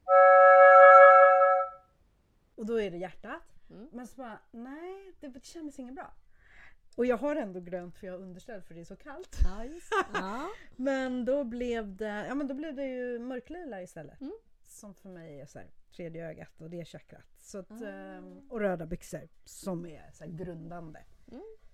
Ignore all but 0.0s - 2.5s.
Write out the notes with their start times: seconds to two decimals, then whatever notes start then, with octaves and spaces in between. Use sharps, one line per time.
0.08 C#5 F#5 E6